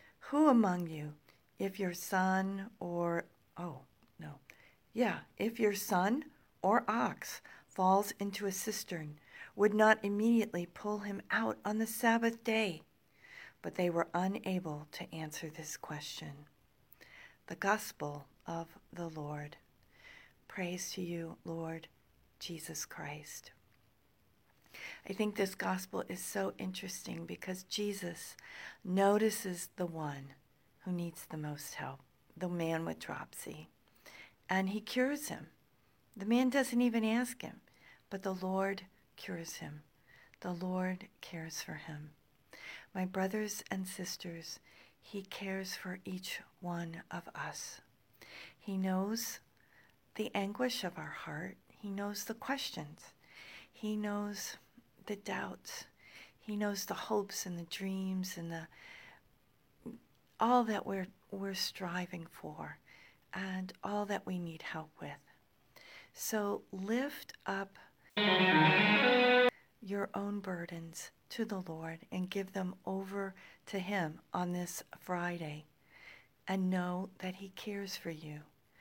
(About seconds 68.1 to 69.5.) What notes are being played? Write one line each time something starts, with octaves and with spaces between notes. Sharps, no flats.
G#3
F#3
F#3
D#3
F#3
G#3
C#4
B3